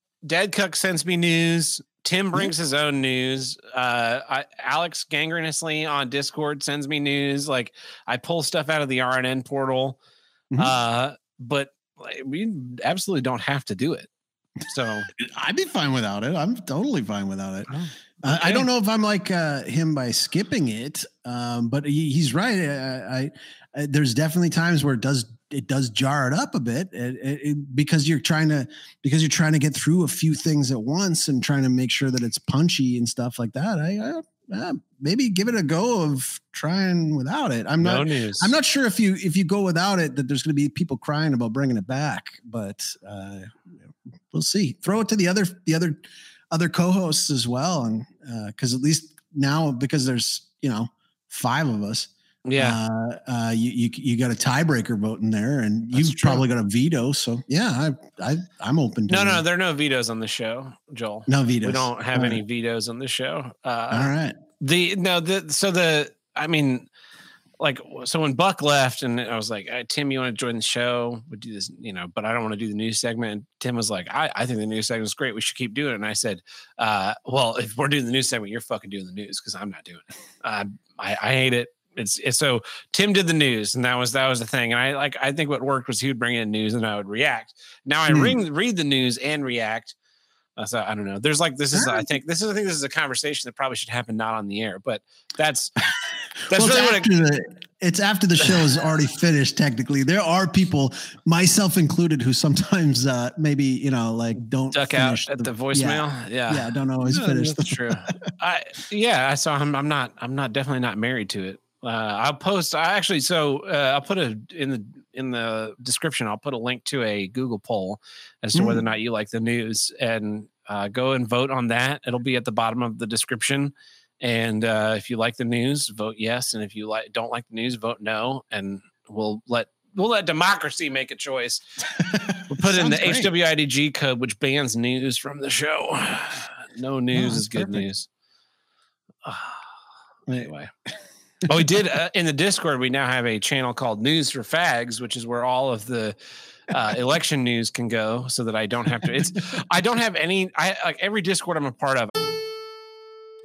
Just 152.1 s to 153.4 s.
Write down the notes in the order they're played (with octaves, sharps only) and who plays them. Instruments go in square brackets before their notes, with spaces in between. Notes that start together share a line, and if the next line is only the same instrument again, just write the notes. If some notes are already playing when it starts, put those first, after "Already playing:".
[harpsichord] A4